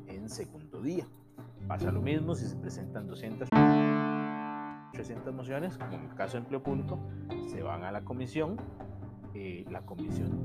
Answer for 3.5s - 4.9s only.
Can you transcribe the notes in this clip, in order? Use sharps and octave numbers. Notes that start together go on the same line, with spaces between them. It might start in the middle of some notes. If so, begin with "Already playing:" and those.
D3 A3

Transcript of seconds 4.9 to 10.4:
300 mociones, como en el caso de empleo público, se van a la comisión, eh, la comisión